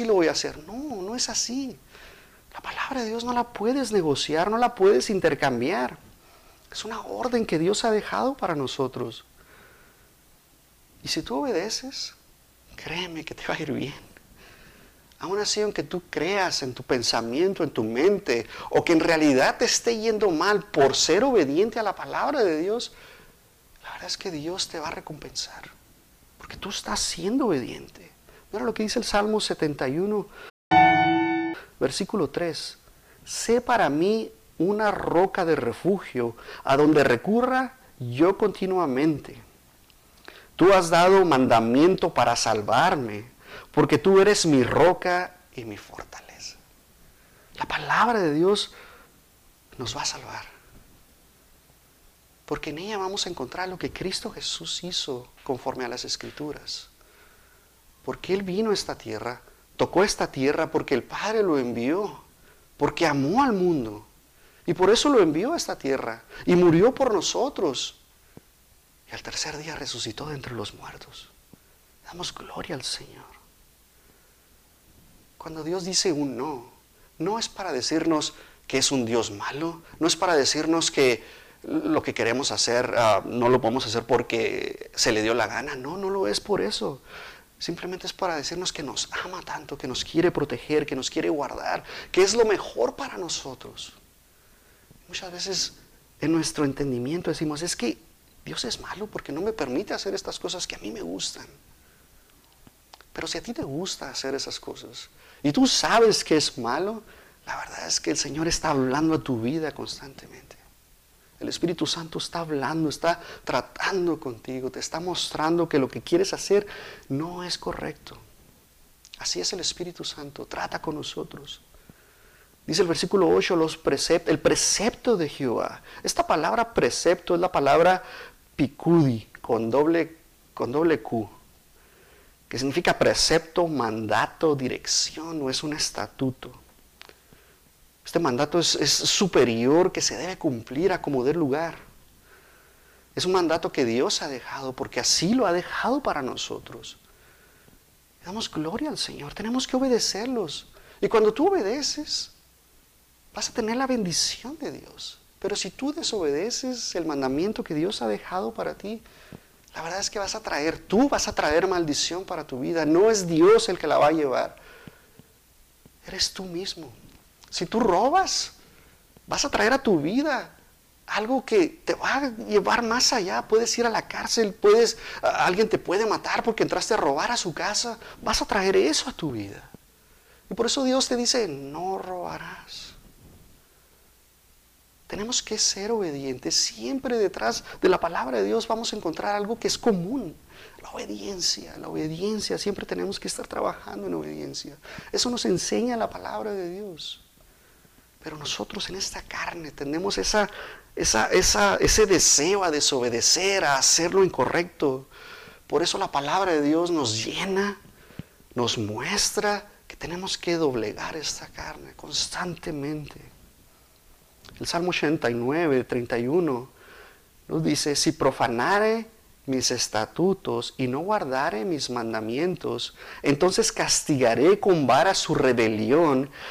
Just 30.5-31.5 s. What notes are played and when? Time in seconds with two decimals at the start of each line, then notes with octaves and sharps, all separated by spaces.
30.71 E3 F#5 A5
30.94 E3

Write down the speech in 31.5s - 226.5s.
versículo 3. Sé para mí una roca de refugio a donde recurra yo continuamente. Tú has dado mandamiento para salvarme, porque tú eres mi roca y mi fortaleza. La palabra de Dios nos va a salvar. Porque en ella vamos a encontrar lo que Cristo Jesús hizo conforme a las escrituras. Porque Él vino a esta tierra, tocó esta tierra porque el Padre lo envió, porque amó al mundo. Y por eso lo envió a esta tierra. Y murió por nosotros al tercer día resucitó de entre los muertos. Damos gloria al Señor. Cuando Dios dice un no, no es para decirnos que es un Dios malo, no es para decirnos que lo que queremos hacer ah, no lo podemos hacer porque se le dio la gana. No, no lo es por eso. Simplemente es para decirnos que nos ama tanto, que nos quiere proteger, que nos quiere guardar, que es lo mejor para nosotros. Muchas veces en nuestro entendimiento decimos, es que Dios es malo porque no me permite hacer estas cosas que a mí me gustan. Pero si a ti te gusta hacer esas cosas y tú sabes que es malo, La verdad es que el Señor está hablando a tu vida constantemente. El Espíritu Santo está hablando, está tratando contigo, te está mostrando que lo que quieres hacer no es correcto. Así es el Espíritu Santo, trata con nosotros. Dice el versículo 8, los el precepto de Jehová. Esta palabra precepto es la palabra picudi, con doble, con doble Q, que significa precepto, mandato, dirección, no es un estatuto. Este mandato es, es superior que se debe cumplir a como dé lugar. Es un mandato que Dios ha dejado porque así lo ha dejado para nosotros. Damos gloria al Señor, tenemos que obedecerlos. Y cuando tú obedeces, vas a tener la bendición de Dios. Pero si tú desobedeces el mandamiento que Dios ha dejado para ti, la verdad es que vas a traer, tú vas a traer maldición para tu vida. No es Dios el que la va a llevar. Eres tú mismo. Si tú robas, vas a traer a tu vida algo que te va a llevar más allá. Puedes ir a la cárcel, puedes, alguien te puede matar porque entraste a robar a su casa. Vas a traer eso a tu vida. Y por eso Dios te dice, no robarás. Tenemos que ser obedientes. Siempre detrás de la palabra de Dios vamos a encontrar algo que es común. La obediencia, la obediencia. Siempre tenemos que estar trabajando en obediencia. Eso nos enseña la palabra de Dios. Pero nosotros en esta carne tenemos esa, ese deseo a desobedecer, a hacer lo incorrecto. Por eso la palabra de Dios nos llena, nos muestra que tenemos que doblegar esta carne constantemente. El Salmo 89, 31 nos dice, si profanare mis estatutos y no guardare mis mandamientos, entonces castigaré con vara su rebelión